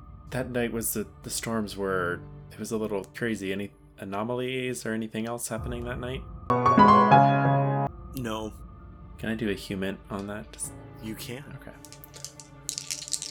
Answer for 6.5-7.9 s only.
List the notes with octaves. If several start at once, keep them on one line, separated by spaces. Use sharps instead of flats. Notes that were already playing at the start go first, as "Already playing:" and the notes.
Already playing: B2 B3 C#6
C#6
G#3 B5
C6
C#3 G#5
C#3